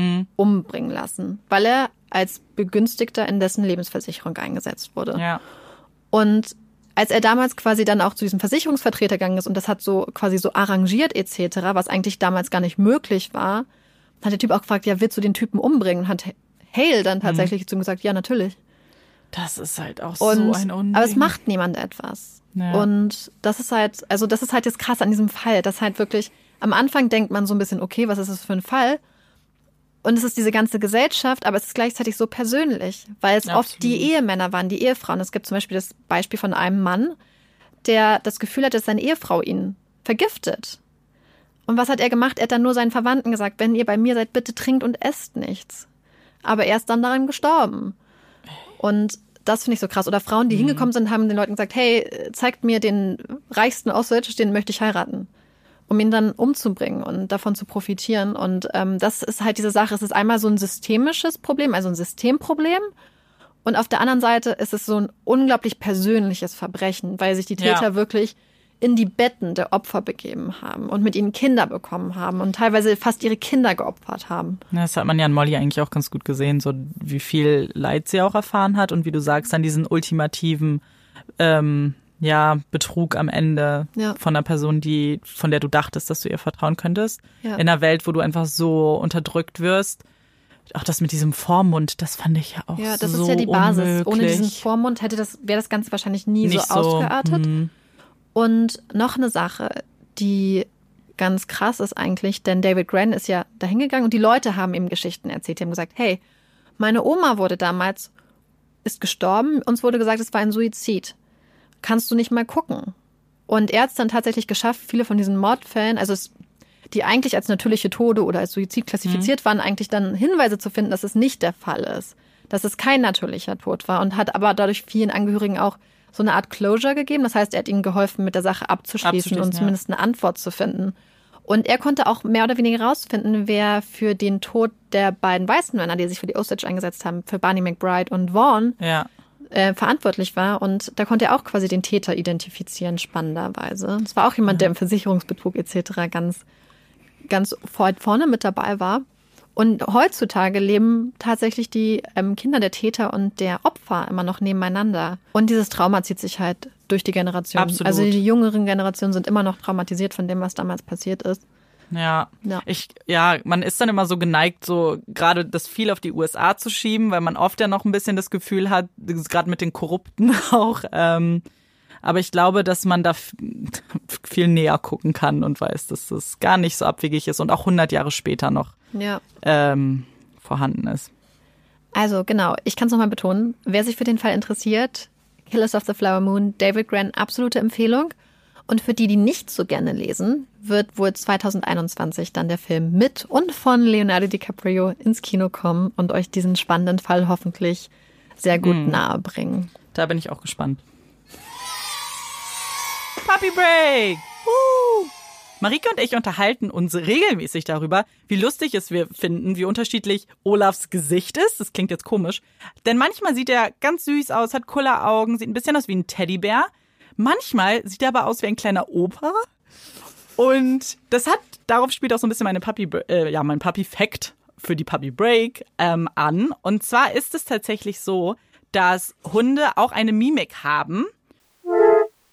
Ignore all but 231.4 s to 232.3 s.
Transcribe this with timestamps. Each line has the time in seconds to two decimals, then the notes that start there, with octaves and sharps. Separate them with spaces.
231.65 F4
231.68 A4
231.72 E5
231.76 G#4